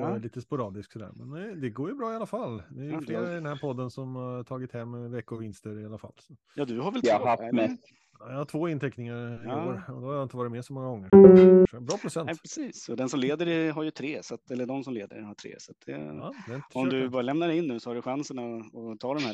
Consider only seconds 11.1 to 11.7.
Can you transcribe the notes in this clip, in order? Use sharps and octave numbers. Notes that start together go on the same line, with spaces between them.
G3
F#3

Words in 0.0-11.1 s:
Jag är lite sporadisk sådär. Men nej, det går ju bra i alla fall. Det är ja, flera i den här podden som har tagit hem veckovinster i alla fall. Så. Ja, du har väl två? Jag har haft med. Jag har två inteckningar ja. i år och då har jag inte varit med så många gånger.